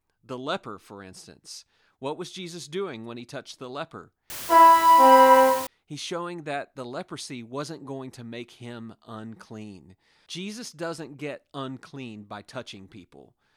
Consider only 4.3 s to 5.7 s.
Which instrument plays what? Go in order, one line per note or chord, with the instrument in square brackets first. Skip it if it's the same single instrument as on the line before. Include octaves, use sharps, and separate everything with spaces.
[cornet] E4 [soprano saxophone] B5
[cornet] C4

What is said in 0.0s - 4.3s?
The leper, for instance. What was Jesus doing when he touched the leper?